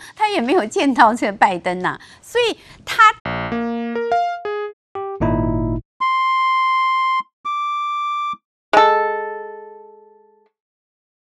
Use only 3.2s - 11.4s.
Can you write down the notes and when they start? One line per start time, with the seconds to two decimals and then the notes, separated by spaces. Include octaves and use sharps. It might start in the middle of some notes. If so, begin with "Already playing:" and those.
3.25 A#1
3.52 A#3
3.95 A#4
4.12 F5
4.45 G#4
4.95 G4
5.20 G#1 A#2 D#4 E4
6.01 C6
7.45 D6
8.73 G#3 A4